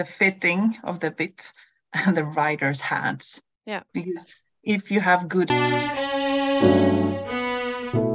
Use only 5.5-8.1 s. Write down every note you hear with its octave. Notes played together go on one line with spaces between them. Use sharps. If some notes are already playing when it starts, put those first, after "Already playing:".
Already playing: B2 D4 F#4
C#4
G2 F#3 A3 D4 F#4
B3
B2 A3 E4 A4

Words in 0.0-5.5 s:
fitting of the bit and the rider's hands. Yeah. Because if you have good